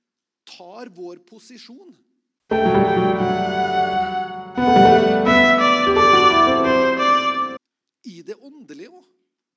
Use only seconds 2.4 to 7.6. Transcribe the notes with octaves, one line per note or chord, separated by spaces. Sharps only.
A3 G5
F#3
G3
G5
F#3
F#3 F#5
B3 F#5
A3
G3
A3
B3 E5
D5
G4
A4 D5
F#4
E4
C4
C4 C5
D5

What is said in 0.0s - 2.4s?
tar vår posisjon